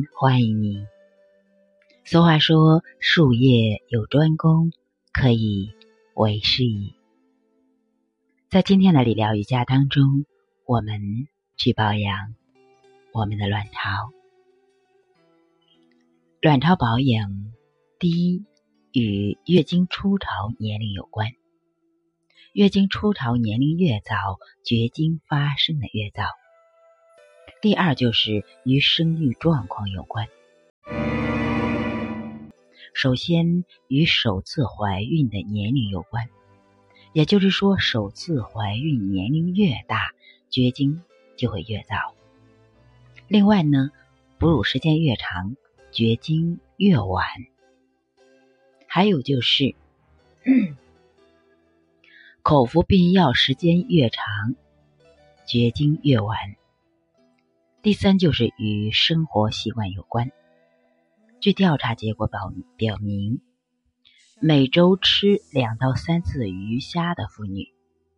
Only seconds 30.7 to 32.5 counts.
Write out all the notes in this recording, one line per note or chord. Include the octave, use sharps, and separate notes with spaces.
D2 G2 A#2 D#3 B4 D5